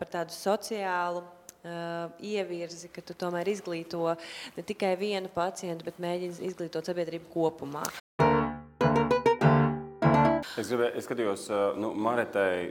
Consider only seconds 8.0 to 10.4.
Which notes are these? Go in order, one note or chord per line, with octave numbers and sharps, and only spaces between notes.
D2 D3 A#3 A#4
D2 D3 A#3 B4
A#4
B4
A#4
D2 D3 A#3 G4
D2 D3 A#3 E4
D4
E4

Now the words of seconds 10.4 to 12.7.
Es, gribēju, es skatījos, uh, nu, Maretai,